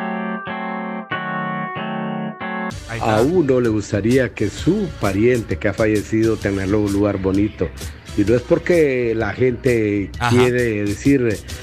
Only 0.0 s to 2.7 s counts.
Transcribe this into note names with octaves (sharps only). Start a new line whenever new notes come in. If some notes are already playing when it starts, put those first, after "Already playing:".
Already playing: F#3 A3 C4 G4
F#3 A3 C4
D#3 F#3 A3 C4 F#4
D#3 F#3 A3 C4
F#3 A3 C4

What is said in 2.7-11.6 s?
A uno le gustaría que su pariente que ha fallecido tenerlo en un lugar bonito. Y no es porque la gente Ajá. quiere decir